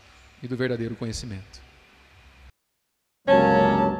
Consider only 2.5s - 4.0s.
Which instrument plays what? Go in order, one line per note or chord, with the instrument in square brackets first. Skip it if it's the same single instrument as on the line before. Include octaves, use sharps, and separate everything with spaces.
[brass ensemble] G1 C#2 A#3 [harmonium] F#3 [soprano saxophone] C#4 [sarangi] A5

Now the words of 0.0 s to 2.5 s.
e do verdadeiro conhecimento.